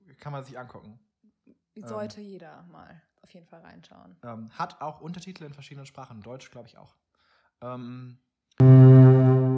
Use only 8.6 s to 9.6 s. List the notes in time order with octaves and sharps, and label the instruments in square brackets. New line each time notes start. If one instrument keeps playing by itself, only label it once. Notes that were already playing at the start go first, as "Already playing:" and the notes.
Already playing: [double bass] C3